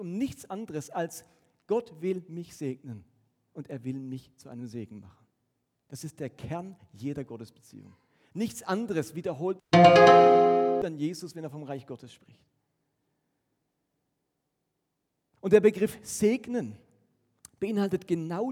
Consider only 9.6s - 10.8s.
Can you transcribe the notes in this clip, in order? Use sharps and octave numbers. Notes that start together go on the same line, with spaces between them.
F3
F3
G#4
C4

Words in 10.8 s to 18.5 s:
dann Jesus, wenn er vom Reich Gottes spricht. Und der Begriff segnen beinhaltet genau